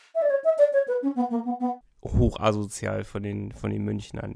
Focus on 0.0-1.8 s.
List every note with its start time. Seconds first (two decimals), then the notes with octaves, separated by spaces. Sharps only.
0.15 E5
0.22 D5
0.30 C#5
0.44 E5
0.58 D5
0.73 C#5
0.88 B4
1.02 C#4
1.16 B3
1.30 A#3
1.45 B3
1.60 B3